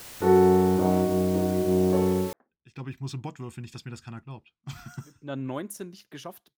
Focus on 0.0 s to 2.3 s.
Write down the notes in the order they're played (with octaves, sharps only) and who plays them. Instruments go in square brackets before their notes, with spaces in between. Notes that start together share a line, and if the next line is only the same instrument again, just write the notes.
[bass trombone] F#2 [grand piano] F#4 A4
[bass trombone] F#2 [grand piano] D#4 F#4
[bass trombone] F#2
[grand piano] D#4 F#4
[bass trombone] F#2
[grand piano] A4 C#5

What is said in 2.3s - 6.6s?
Ich glaube, ich muss im Bot würfeln, nicht, dass mir das keiner glaubt. Mit 'ner 19 nicht geschafft.